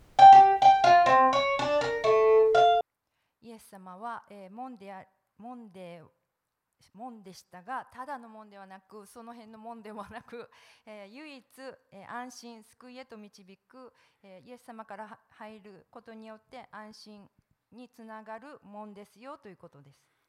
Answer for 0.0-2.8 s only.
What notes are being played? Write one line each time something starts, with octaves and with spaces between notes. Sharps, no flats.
G5
G4
G5
F4
C4
C#5
D4
A#4
A3
F5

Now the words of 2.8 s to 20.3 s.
イエス様は、えー門であ門で門でしたがただの門ではなくその辺の門ではなく、えー唯一、えー安心救いへと導く、えーイエス様からは入ることによって安心につながる門ですよということです。